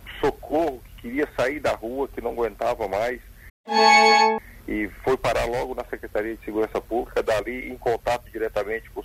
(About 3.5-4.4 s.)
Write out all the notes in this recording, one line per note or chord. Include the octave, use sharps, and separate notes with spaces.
A3 G#5 A5 C#7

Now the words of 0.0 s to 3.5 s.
socorro, que queria sair da rua, que não aguentava mais,